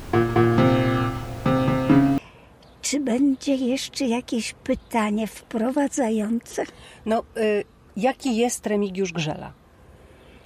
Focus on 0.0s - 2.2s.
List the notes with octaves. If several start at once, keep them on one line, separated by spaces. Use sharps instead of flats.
A#2
A#2
C3
C3
C3
C#3